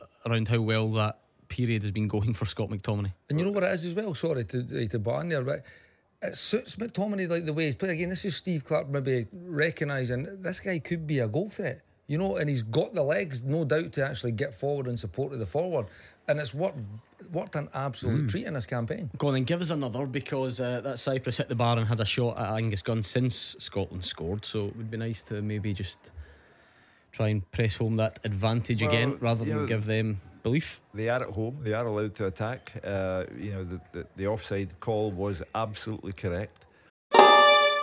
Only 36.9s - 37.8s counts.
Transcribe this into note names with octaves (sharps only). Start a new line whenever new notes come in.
G#4 A#4 D5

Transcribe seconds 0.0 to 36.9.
around how well that period has been going for Scott McTominay. And you know what it is as well. Sorry to to butt in there, but it suits McTominay like the way he's playing. Again, this is Steve Clarke maybe recognising this guy could be a goal threat. You know, and he's got the legs, no doubt, to actually get forward and support to the forward. And it's worked worked an absolute treat in this campaign. Go on then, give us another because uh, that Cyprus hit the bar and had a shot at Angus Gunn since Scotland scored. So it would be nice to maybe just try and press home that advantage Well, again rather than know- give them belief. They are at home. They are allowed to attack. Uh, you know, the, the, the offside call was absolutely correct.